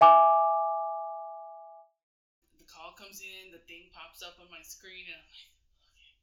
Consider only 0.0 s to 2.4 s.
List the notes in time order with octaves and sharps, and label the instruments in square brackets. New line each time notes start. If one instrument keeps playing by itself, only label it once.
[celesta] E5 G#5 D6